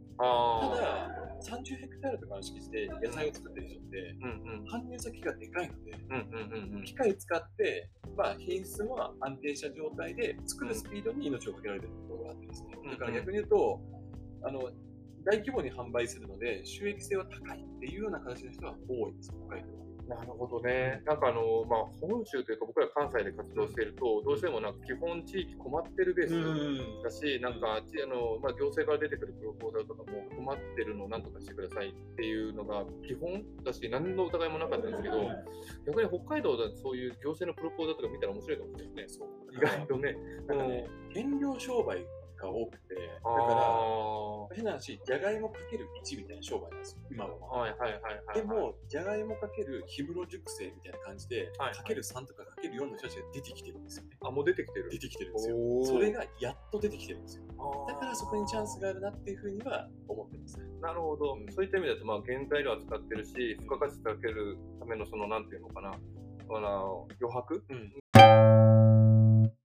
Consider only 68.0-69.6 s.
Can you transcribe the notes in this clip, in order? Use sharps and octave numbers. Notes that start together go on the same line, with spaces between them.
A2 G5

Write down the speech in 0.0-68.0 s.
たあだ、30ヘクタールとかの敷地で野菜を作ってる人って、搬入先がでかいので、機械使って、まあ、品質も安定した状態で作るスピードに命をかけられてるところがあってですね。だから逆に言うと、あの、大規模に販売するので収益性は高いっていうような形の人が多いんです、北海道は。なるほどね。なんかあの、まあ、本州というか、僕ら関西で活動していると、どうしてもなんか基本地域困ってるベースだし、なんか、ちあのまあ、行政から出てくるプロポーザルとかも困ってるのをなんとかしてくださいっていうのが基本だし、何の疑いもなかったんですけど、逆に北海道だとそういう行政のプロポーザルとか見たら面白いかもしれないですね。そう。意外とね。なんかね、原料商売が多くて、だあか ら、変な話、じゃがいもかける1みたいな商売なんですよ、今あは。はいはいはいはい。で、も、じゃがいもかける氷室熟成みたいな感じで、はいかける3とかかける4の人たちが出てきてるんですよね。あ、もう出てきてる。出てきてるんですよ。それがやっと出てきてるんですよ。だからそこにチャンス。スがあるなっていうふうには思ってますね。なるほど、うんそういった意味だと、まあ、原材料扱ってるし、付加価値かけるための、その、なんていうのかな、あの余白うん。